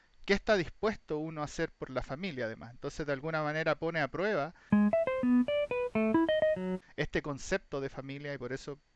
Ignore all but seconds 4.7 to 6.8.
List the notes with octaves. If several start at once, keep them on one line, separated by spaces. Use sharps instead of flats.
G#3
E5
C5
B3
D5
B4
A3
E4
D#5
D#5
F#3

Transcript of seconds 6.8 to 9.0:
este concepto de familia y por eso